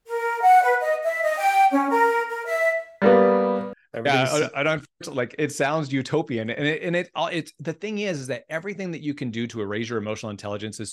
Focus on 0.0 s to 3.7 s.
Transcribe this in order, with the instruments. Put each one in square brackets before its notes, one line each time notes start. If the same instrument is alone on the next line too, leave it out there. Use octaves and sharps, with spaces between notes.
[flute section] A#4
F#5
B4
D#5
E5
D#5
G5
C#4
A#4
A#4
E5
[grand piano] G3 A#3 B3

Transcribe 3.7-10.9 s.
Yeah, I, I don't like it sounds utopian, and it and it uh, it's the thing is is that everything that you can do to erase your emotional intelligence is